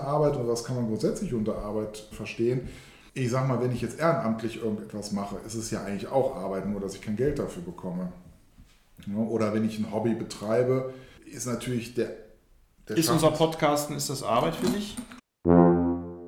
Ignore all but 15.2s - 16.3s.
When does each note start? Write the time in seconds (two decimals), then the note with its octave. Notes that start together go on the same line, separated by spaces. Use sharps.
15.46 F2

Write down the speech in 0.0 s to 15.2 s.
Arbeit und was kann man grundsätzlich unter Arbeit verstehen? Ich sag mal, wenn ich jetzt ehrenamtlich irgendetwas mache, ist es ja eigentlich auch Arbeit, nur dass ich kein Geld dafür bekomme. Oder wenn ich ein Hobby betreibe, ist natürlich der. der ist unser Podcasten, ist das Arbeit für dich?